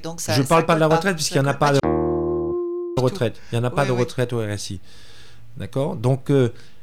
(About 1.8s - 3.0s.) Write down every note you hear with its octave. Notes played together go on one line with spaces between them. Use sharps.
D#2 F4